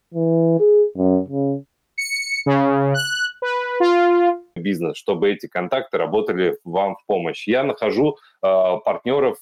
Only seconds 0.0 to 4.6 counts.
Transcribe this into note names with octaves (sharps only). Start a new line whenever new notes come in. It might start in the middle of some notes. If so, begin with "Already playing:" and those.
E3
G#4
F#2
C#3
C#7
C#3
F#6
B4
F4